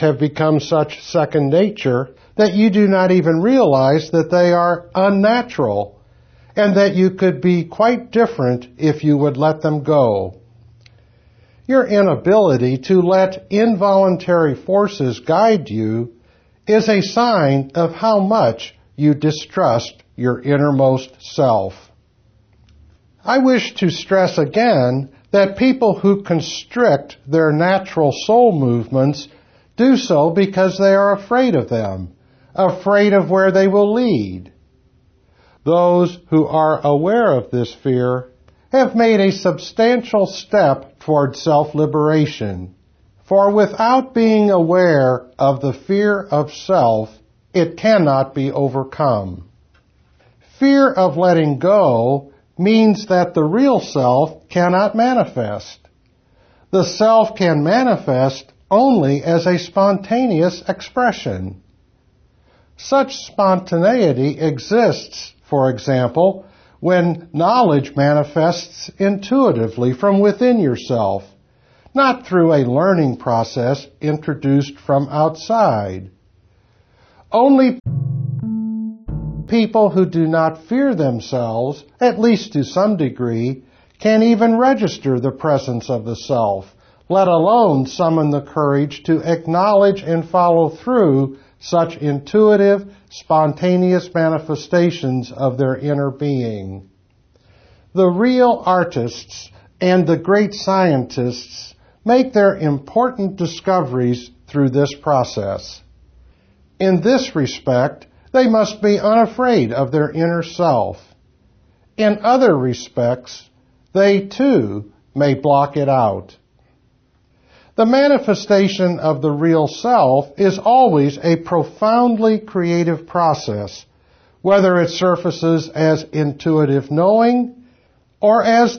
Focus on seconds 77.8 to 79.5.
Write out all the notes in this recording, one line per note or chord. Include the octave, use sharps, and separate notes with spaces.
A#2 C#3 E3
A3
A1 A2 D3 D#3